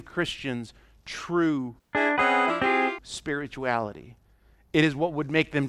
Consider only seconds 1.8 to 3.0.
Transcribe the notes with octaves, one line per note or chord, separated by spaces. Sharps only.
D4 E4 G#4
C4 C#4 G#4 B4 D#5 F#5
F3 D4 E4
C4 E4 F4 G4 G#4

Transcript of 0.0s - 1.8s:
Christians true